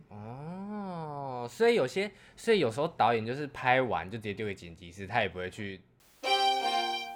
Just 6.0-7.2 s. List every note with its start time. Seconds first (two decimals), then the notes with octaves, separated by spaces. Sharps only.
6.24 C4 G4 G5
6.61 A#3 F4 G5